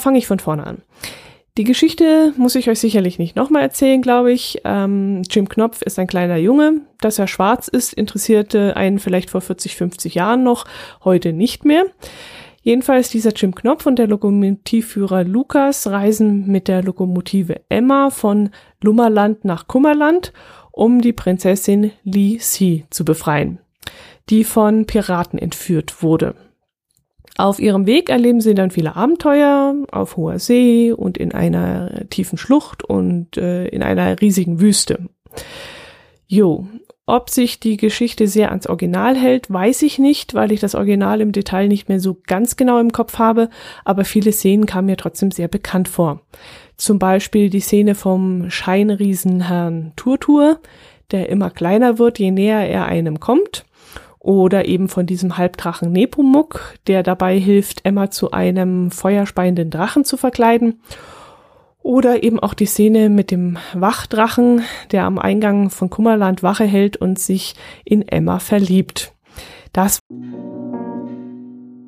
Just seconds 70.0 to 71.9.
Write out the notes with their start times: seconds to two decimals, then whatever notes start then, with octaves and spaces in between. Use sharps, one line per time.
70.10 B2
70.31 F#3 A#3 D4
70.53 B2
70.73 F#3 A#3 D4
70.94 B2